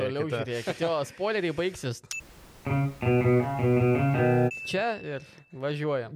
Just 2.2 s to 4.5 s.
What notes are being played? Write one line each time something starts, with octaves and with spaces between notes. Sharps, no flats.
C#3
B2
B2
C#3
B2
B2
C#3
B2 D#3